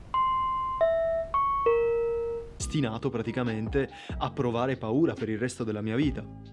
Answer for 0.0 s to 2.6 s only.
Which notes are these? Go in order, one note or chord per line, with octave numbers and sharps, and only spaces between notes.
C6
E5
C#6
A#4